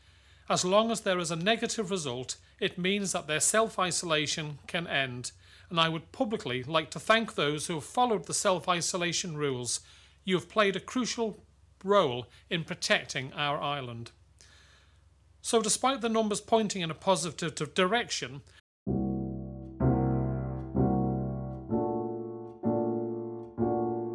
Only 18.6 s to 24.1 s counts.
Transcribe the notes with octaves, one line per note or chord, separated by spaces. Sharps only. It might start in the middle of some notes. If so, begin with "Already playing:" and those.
C2 C3 G3 A#3 F#4
C2 C3 G3 A#3 F#4
C2 C3 G3 A#3 F#4
A#2 A3 D4 F#4
A#2 A3 D4 F#4
A#2 A3 D4 F#4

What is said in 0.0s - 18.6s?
As long as there is a negative result, it means that their self isolation can end. And I would publicly like to thank those who have followed the self isolation rules. You have played a crucial role in protecting our island. So, despite the numbers pointing in a positive direction,